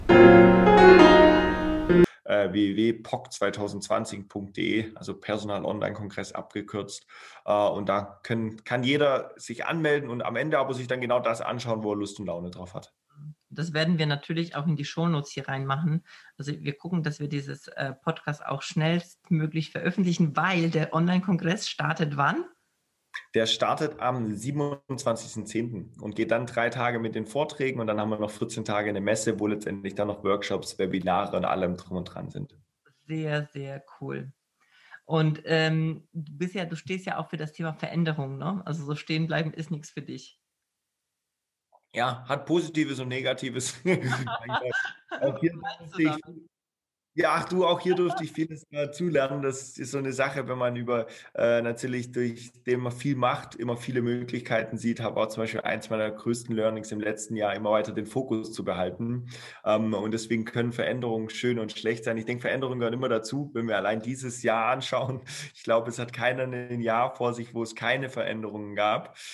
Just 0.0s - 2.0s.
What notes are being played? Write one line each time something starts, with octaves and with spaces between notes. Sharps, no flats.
A#2 F#3 C4 F4
G#4
F#4
F4
D#4
F3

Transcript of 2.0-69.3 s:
äh, www.poc2020.de, also Personal Online Kongress abgekürzt. Äh, und da können, kann jeder sich anmelden und am Ende aber sich dann genau das anschauen, wo er Lust und Laune drauf hat. Das werden wir natürlich auch in die Shownotes hier reinmachen. Also wir gucken, dass wir dieses äh, Podcast auch schnellstmöglich veröffentlichen, weil der Online-Kongress startet wann? Der startet am 27.10. und geht dann drei Tage mit den Vorträgen und dann haben wir noch 14 Tage eine Messe, wo letztendlich dann noch Workshops, Webinare und allem drum und dran sind. Sehr, sehr cool. Und ähm, du bist ja, du stehst ja auch für das Thema Veränderung, ne? Also so stehen bleiben ist nichts für dich ja, hat Positives und Negatives. auch hier ja, ach du, auch hier durfte ich vieles dazulernen. Das ist so eine Sache, wenn man über äh, natürlich durch dem man viel macht, immer viele Möglichkeiten sieht, habe auch zum Beispiel eins meiner größten Learnings im letzten Jahr, immer weiter den Fokus zu behalten. Ähm, und deswegen können Veränderungen schön und schlecht sein. Ich denke, Veränderungen gehören immer dazu, wenn wir allein dieses Jahr anschauen. Ich glaube, es hat keiner ein Jahr vor sich, wo es keine Veränderungen gab.